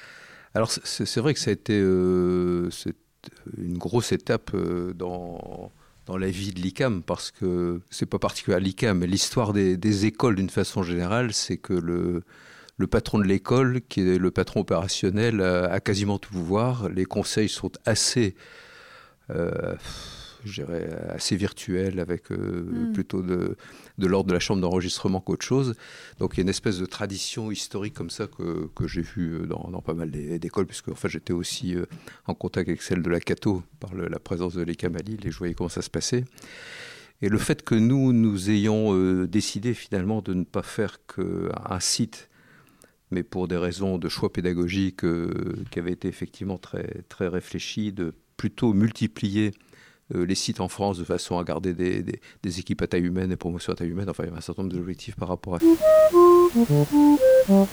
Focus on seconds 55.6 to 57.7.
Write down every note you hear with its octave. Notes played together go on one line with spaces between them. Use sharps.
E4
D#5
F4
A#3
D3
D4
C5
G3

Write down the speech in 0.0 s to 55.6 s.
Alors c'est vrai que ça a été euh, une grosse étape dans dans la vie de l'ICAM parce que c'est pas particulier à l'ICAM, mais l'histoire des, des écoles d'une façon générale, c'est que le le patron de l'école, qui est le patron opérationnel, a, a quasiment tout pouvoir. Les conseils sont assez, euh, je dirais, assez virtuels, avec euh, Mm. plutôt de, de l'ordre de la chambre d'enregistrement qu'autre chose. Donc il y a une espèce de tradition historique comme ça que, que j'ai vue dans, dans pas mal d'é- d'écoles, puisque enfin, j'étais aussi euh, en contact avec celle de la Cato par le- la présence de l'ECAM à Lille, et je voyais comment ça se passait. Et le fait que nous, nous ayons euh, décidé finalement de ne pas faire qu'un site, mais pour des raisons de choix pédagogiques euh, qui avaient été effectivement très, très de plutôt multiplier euh, les sites en France de façon à garder des, équipes à taille humaine et promotion à taille humaine, enfin il y avait un certain nombre d'objectifs par rapport à